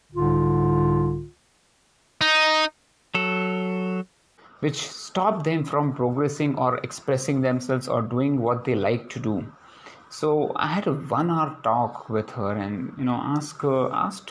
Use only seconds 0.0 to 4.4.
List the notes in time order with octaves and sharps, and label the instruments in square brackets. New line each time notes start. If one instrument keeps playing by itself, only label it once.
[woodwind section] C2 G#2 D3 F4
[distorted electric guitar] D#4
[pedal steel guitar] F#3 A4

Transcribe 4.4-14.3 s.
which stop them from progressing or expressing themselves or doing what they like to do. So i had a one hour talk with her and you know ask her asked